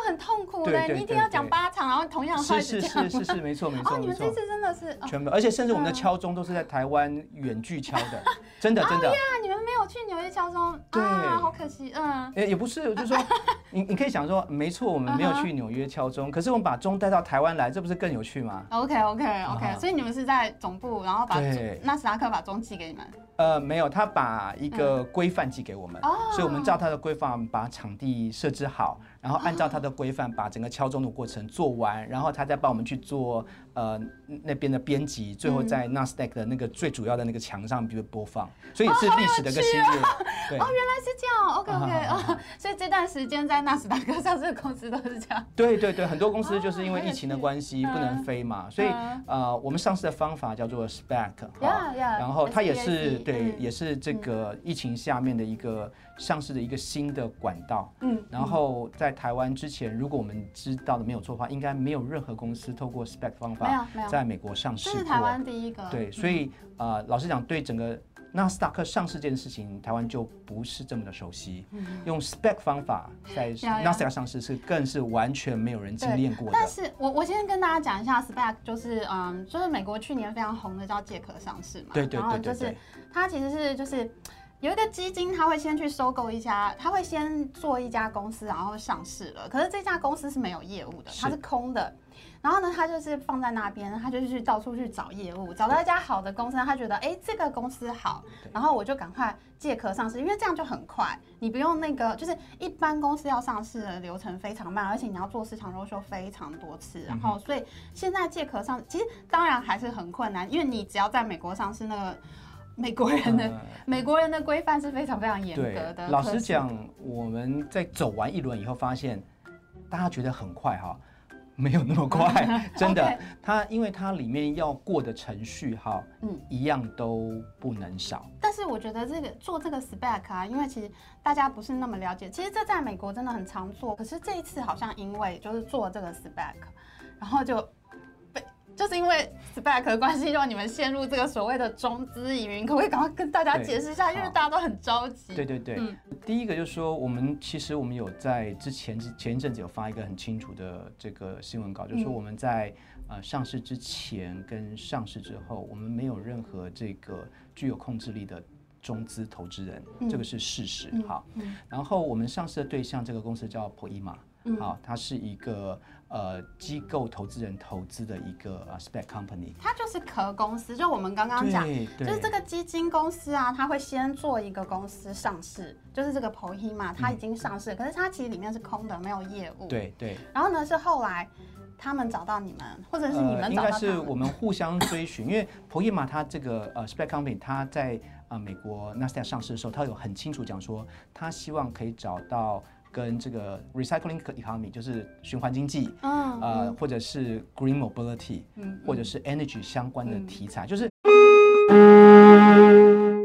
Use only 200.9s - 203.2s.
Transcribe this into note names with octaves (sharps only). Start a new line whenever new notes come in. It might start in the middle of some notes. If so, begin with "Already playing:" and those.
G#4 D#6
G#3 G#4